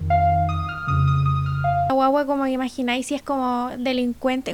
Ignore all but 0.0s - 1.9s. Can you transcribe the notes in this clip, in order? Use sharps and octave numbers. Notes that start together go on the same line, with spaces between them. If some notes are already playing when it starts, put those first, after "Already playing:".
Already playing: F2 D#3
F5
D#6
F6
F2 C#3 D#6
D#6
D#6
F6
F5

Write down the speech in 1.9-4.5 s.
guagua? Como imagináis si es como delincuente.